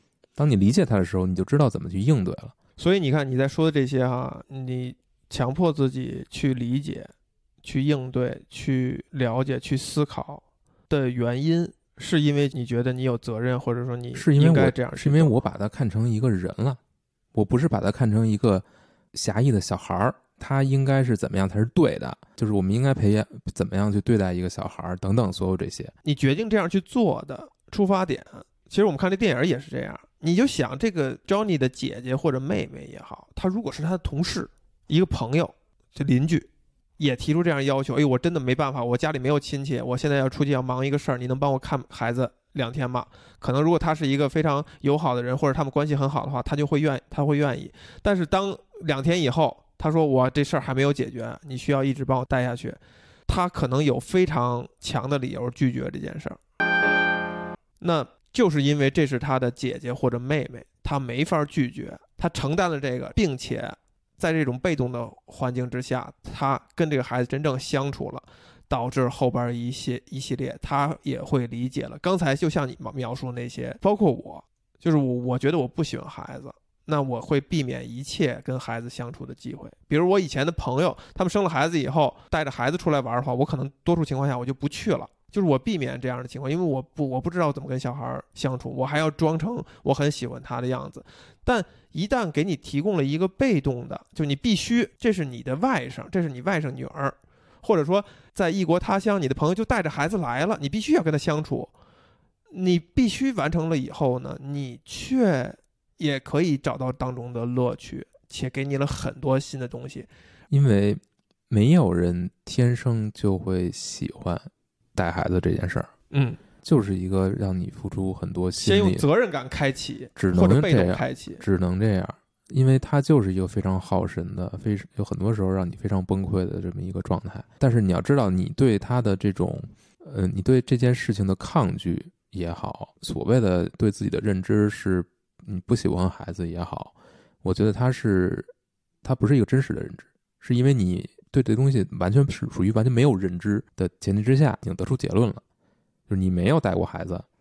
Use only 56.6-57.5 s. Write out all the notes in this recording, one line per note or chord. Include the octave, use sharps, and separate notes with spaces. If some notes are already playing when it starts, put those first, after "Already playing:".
Already playing: F3 G#3 D4 G5
F3 G#3 D4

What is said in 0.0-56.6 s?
当你理解他的时候，你就知道怎么去应对了。所以你看你在说的这些哈、你强迫自己去理解、去应对、去了解、去思考的原因，是因为你觉得你有责任，或者说你是因为应该这样是因为我把他看成一个人了，我不是把他看成一个狭义的小孩儿。他应该是怎么样才是对的？就是我们应该培养怎么样去对待一个小孩儿等等，所有这些。你决定这样去做的出发点，其实我们看这电影也是这样。你就想这个 Johnny 的姐姐或者妹妹也好，她如果是他的同事、一个朋友、这邻居，也提出这样要求，哎，我真的没办法，我家里没有亲戚，我现在要出去要忙一个事儿，你能帮我看孩子两天吗？可能如果他是一个非常友好的人，或者他们关系很好的话，他就会愿他会愿意。但是当两天以后，他说我这事儿还没有解决，你需要一直帮我带下去，他可能有非常强的理由拒绝这件事儿。